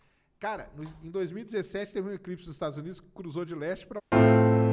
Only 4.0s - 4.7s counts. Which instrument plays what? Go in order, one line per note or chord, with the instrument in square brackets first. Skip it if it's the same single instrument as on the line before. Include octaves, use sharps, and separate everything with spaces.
[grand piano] A2 A3 C4 F4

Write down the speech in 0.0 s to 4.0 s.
Cara, no- em 2017 teve um eclipse nos Estados Unidos que cruzou de leste para